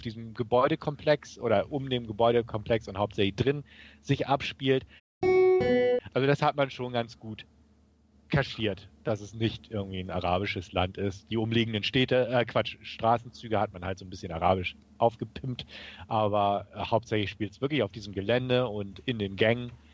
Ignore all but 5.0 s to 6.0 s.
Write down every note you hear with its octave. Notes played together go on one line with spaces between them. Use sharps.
F#4
B3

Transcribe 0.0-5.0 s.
diesem Gebäudekomplex oder um dem Gebäudekomplex und hauptsächlich drin sich abspielt.